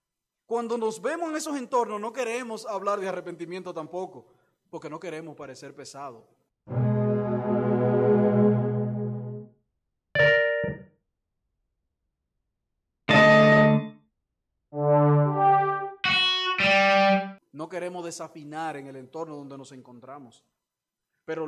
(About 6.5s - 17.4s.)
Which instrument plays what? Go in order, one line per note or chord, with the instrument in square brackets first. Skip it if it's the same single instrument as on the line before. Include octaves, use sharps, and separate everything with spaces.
[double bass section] B2 G#3
[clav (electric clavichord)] A#4 D5
[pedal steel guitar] D3 A3 A5 [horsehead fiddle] D#5
[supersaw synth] D3
G4
[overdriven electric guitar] F#4
G3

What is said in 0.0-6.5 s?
Cuando nos vemos en esos entornos no queremos hablar de arrepentimiento tampoco, porque no queremos parecer pesado,